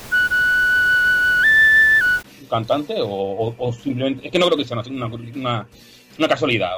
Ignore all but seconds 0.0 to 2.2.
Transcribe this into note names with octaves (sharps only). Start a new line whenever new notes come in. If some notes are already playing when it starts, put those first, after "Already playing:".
F#6
F#6
A6
F#6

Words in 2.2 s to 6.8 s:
cantante o, o, o, simplemente. Es que no creo que sea una, una, una casualidad.